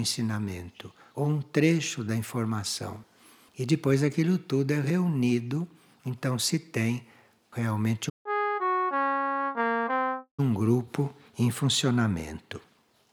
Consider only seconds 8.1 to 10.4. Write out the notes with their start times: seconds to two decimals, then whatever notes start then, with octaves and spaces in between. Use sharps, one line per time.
8.27 G#4
8.60 F#4
8.91 C#4
9.56 A#3
9.88 C4